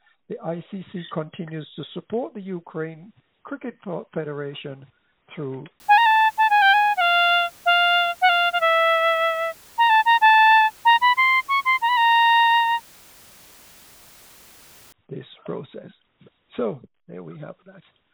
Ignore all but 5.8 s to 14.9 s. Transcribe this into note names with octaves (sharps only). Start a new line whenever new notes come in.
G#5
A#5
A5
A5
G#5
G5
G#5
F#5
F5
F5
F#5
F5
F5
E5
A#5
A5
A#5
A5
A#5
B5
C6
C#6
C6
A#5
B5
A#5